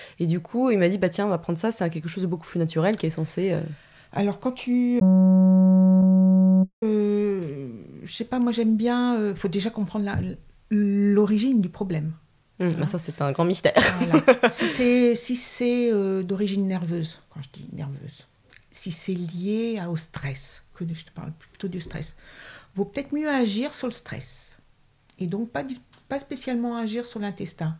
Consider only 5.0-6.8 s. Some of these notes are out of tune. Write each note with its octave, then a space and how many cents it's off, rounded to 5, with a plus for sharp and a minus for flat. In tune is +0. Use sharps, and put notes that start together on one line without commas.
F#3 +20
F#3 +25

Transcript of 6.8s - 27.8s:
euh, je sais pas, moi j'aime bien. Il faut déjà comprendre l'origine du problème. hum, bah, ça, c'est un grand mystère. Voilà. si c'est si euh, d'origine nerveuse, quand je dis nerveuse, si c'est lié à- au stress, que je te parle plutôt du stress, vaut peut-être mieux agir sur le stress. Et donc, pas, pas spécialement agir sur l'intestin.